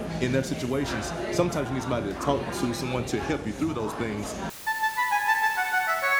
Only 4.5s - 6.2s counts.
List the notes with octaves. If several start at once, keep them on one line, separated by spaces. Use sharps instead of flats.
A5
A5
B5
G#5
A5
A5
F#5
F#5
E5
C#5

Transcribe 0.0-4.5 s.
in their situations. Sometimes you need somebody to talk to, someone to help you through those things,